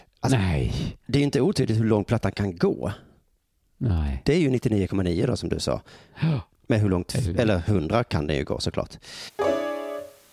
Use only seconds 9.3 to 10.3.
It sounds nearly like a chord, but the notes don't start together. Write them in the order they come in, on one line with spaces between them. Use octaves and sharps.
G#4 D5 C#5 E4 D4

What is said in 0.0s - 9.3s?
Nej. Det är ju inte otydligt hur långt plattan kan gå. Nej. Det är ju 99,9 då som du sa. Ja. Men hur långt, eller 100 kan den ju gå såklart.